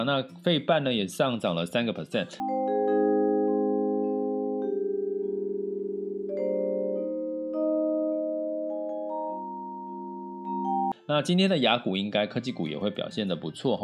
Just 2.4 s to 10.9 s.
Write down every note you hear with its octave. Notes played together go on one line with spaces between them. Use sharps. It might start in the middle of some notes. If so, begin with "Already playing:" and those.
Already playing: G#3 C4 D#4 G5
C5
G#4
G#3 C4 D#4 G#4
G#3 C4 D#4
G#3 C4 D#4
G3 A#3 D4 F4 G4
G3 A#3 D4 F4
G3 A#3 D4 F4
D5
G3 A#3 D4 F4 C5
A#3 D#4
A#3 D#4 D#5
A#3 D#4
A#3 D#4 G#5
G#5
A#5
G3 C4 F4
G3 C4 F4
G3 C4 F4 A#5
G5